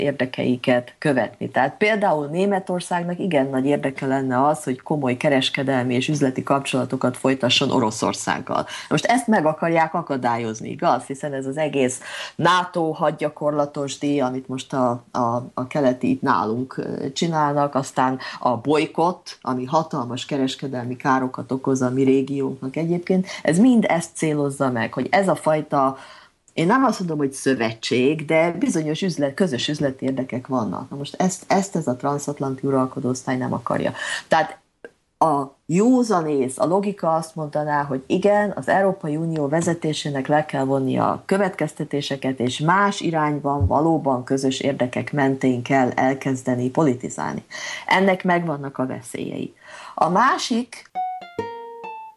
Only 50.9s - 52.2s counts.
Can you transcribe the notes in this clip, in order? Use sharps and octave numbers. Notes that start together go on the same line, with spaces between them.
F#5
F5
A#4
A5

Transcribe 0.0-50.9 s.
érdekeiket követni. Tehát például Németországnak igen nagy érdeke lenne az, hogy komoly kereskedelmi és üzleti kapcsolatokat folytasson Oroszországgal. Most ezt meg akarják akadályozni, igaz? Hiszen ez az egész NATO hadgyakorlatos díj, amit most a, a, a keleti itt nálunk csinálnak, aztán a bolykott, ami hatalmas kereskedelmi károkat károkat okoz a mi régiónknak egyébként. Ez mind ezt célozza meg, hogy ez a fajta én nem azt mondom, hogy szövetség, de bizonyos üzlet, közös üzleti érdekek vannak. Na most ezt, ezt ez a transatlanti uralkodóosztály nem akarja. Tehát a józanész, a logika azt mondaná, hogy igen, az Európai Unió vezetésének le kell vonni a következtetéseket, és más irányban valóban közös érdekek mentén kell elkezdeni politizálni. Ennek megvannak a veszélyei. A másik,